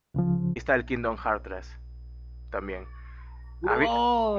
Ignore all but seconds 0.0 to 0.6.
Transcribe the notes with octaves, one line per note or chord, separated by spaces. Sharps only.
C#2 C#3 F3